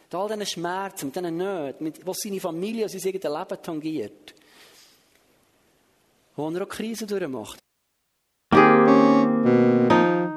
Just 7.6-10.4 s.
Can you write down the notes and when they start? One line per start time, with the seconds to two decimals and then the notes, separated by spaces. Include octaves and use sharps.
8.52 D#3 A#3 C4 G4 G#4
8.87 C#4
9.45 B2
9.90 F3 D#4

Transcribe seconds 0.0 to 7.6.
Mit all diesen Schmerzen, mit diesen Nöten, mit, was seine Familie und sein eigenes Leben tangiert. Wo er auch Krisen durchmacht.